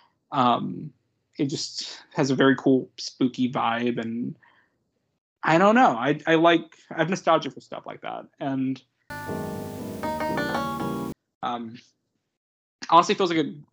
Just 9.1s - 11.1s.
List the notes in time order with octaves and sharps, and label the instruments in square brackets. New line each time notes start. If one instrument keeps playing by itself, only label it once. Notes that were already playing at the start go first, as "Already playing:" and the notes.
Already playing: [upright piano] G#1 [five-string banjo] D4
[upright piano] F#2 D#3 G#3 B3
G#1
F#2 D#3 G#3 B3
[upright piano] D#2 [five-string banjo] D#4
[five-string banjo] D#4
[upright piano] C#3 E3 G3 A#3
[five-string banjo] D4
C4
[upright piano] D#2 [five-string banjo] C#4
[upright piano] C#3 E3 G3 A#3 [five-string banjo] C#4